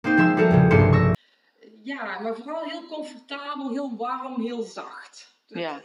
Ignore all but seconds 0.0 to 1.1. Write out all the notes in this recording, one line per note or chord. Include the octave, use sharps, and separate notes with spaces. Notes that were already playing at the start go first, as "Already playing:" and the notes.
A#3 C4 D#4 C5
F3 G#3 E5 C6 E6
G3 F#4 A4 A#4
E2 A#2 C#3
F1 A#1 G2 A#3 C6 C#7
C#6 E6 A#6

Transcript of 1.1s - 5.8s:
ja, maar vooral heel comfortabel, heel warm, heel zacht. Dus, Ja.